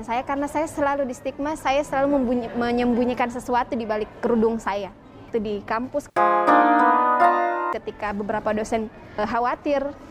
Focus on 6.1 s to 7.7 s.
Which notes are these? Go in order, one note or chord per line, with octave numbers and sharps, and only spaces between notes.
F3 G#3 G#5
A#3 D4 D#4
B3
F4 F5 A5 A#5